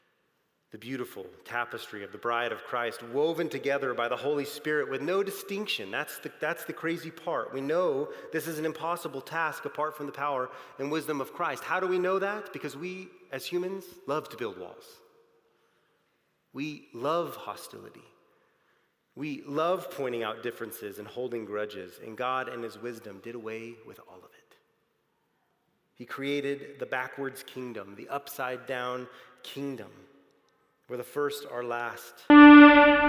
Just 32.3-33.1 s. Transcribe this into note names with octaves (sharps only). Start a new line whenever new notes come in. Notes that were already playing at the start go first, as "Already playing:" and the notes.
Already playing: D4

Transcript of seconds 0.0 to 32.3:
the beautiful tapestry of the bride of Christ, woven together by the Holy Spirit with no distinction. That's the, that's the crazy part. We know this is an impossible task apart from the power and wisdom of Christ. How do we know that? Because we, as humans, love to build walls. We love hostility. We love pointing out differences and holding grudges, and God, in His wisdom, did away with all of it. He created the backwards kingdom, the upside down kingdom where the first are last